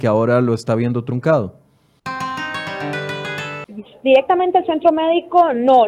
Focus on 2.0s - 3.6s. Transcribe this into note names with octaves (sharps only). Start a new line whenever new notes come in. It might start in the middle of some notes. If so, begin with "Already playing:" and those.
C4
C4
D#4
C#5
G3
D3
B4
B4
G#4
A4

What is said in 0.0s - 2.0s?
que ahora lo está viendo truncado?